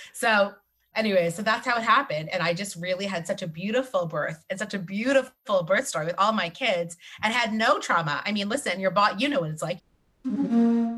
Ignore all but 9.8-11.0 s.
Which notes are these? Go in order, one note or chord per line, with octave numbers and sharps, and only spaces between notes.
C4
G#3
C#4
F#3
A#3